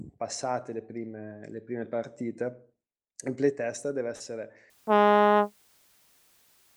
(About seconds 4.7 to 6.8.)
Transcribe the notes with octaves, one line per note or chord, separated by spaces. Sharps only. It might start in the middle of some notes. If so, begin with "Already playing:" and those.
G#3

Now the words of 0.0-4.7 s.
passate le prime, le prime partite, il playtester deve essere,